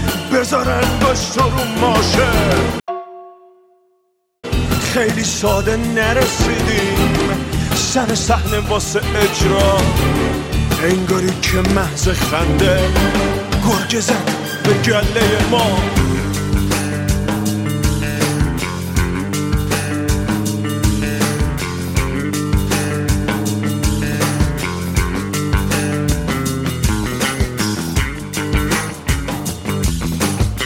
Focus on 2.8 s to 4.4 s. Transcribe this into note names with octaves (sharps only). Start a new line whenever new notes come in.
F#4 F5 C#6